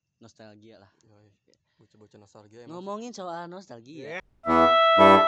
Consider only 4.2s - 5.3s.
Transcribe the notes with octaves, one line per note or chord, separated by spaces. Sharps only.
E2 E3 B3 E5
G2 G3 E4 A4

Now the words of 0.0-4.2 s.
nostalgia lah. Bocah-bocah nostalgia emang Ngomongin soal nostalgia.